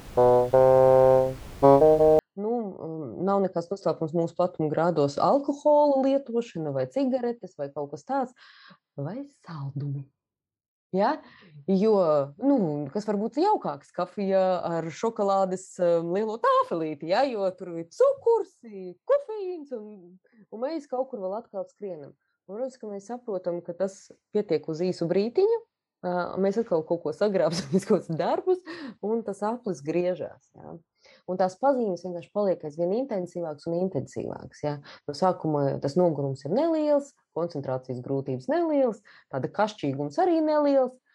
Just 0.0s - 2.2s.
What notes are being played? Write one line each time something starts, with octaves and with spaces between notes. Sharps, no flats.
B2
C3
C#3
D#3
D#3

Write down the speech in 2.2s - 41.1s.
nu, nav nekas noslēpums mūsu platuma grādos, alkohola lietošana, vai cigaretes, vai kaut kas tāds, vai saldumi. Ja? Jo, nu, kas var būt jaukāks, kafija ar šokolādes um, lielo tāfelīti, ja? jo tur ir cukurs, kofeīns, un, un mēs kaut kur vēl atkal skrienam. Un, protams, ka mēs saprotam, ka tas pietiek uz īsu brītiņu, mēs atkal kaut ko sagrābsim, kaut kādus darbus, un tas aplis griežās. Ja? Un tās pazīmes vienkārši paliek aizvien intensīvākas un intensīvākas. Ja? No sākuma tas nogurums ir neliels, koncentrācijas grūtības nelielas, tāda kašķīgums arī neliels,